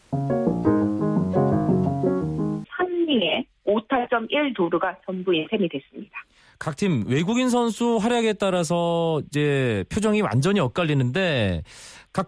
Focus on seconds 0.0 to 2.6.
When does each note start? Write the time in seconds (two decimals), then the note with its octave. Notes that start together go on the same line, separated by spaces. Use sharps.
0.13 C#3
0.30 A#3 F#4 C#5
0.47 A#1
0.65 G#2 G#3 D#4 A#4
0.81 G#2
0.99 D#3 G#3
1.16 F#2
1.33 C#3 G#3 F#4 C#5
1.52 G#1
1.69 F#2 C#3 F#3
1.86 C#3
2.03 F#3 C#4
2.21 D#2
2.38 D#3 G#3